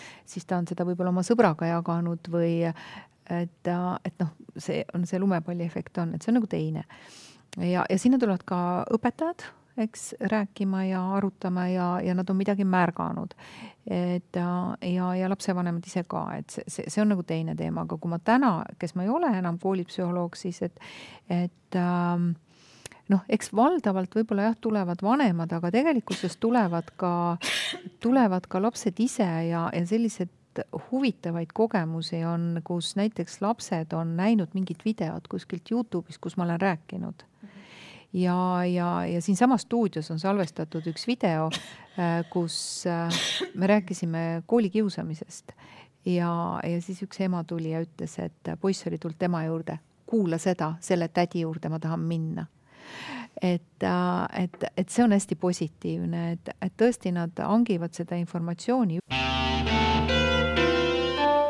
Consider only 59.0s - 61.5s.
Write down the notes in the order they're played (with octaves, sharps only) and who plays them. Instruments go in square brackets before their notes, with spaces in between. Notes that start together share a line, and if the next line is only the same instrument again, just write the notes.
[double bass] D#2 [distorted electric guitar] C3
[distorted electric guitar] C3 F#5 [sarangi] A3 [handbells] A4 A5
[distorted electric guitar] B4 [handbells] C5 [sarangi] F5
[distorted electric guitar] C4 [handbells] E4 F4 B4
[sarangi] D4 [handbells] D5